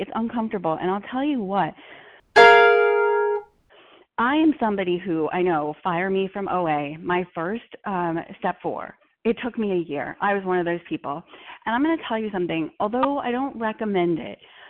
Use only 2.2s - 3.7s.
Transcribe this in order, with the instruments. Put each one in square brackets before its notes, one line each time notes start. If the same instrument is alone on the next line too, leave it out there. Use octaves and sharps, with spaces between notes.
[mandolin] G#4 A#4 F5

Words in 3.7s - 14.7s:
I am somebody who I know fire me from OA. My first um, step four it took me a year. I was one of those people. And I'm going to tell you something, although I don't recommend it,